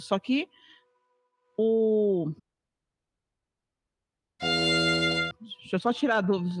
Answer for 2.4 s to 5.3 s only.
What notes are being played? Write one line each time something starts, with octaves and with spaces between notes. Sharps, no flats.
E2 F5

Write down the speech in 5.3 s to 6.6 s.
Deixa eu só tirar do.